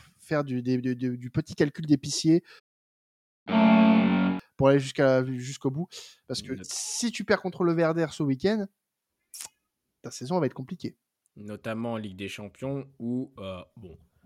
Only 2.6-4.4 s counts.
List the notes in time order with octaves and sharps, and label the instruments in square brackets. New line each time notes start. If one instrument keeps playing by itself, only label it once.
[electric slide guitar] F#2 A#3 [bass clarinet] A3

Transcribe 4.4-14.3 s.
pour aller jusqu'à jusqu'au bout. Parce que si tu perds contre le Verder ce week-end, ta saison va être compliquée. Notamment en Ligue des Champions où euh, bon,